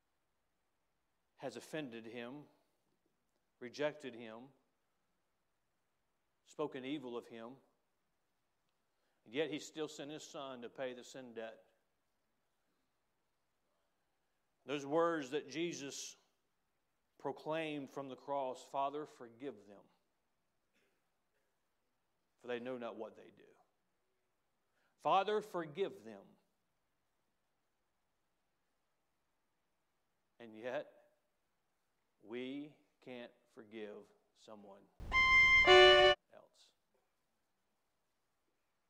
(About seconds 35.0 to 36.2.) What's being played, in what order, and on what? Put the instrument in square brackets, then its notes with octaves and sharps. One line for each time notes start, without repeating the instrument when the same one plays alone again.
[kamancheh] C6
F#4 D5